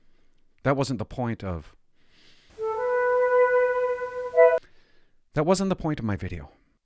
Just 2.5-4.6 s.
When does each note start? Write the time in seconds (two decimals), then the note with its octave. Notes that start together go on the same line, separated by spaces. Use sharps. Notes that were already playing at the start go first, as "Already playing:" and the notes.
2.58 A4
2.75 B4
4.34 B4 E5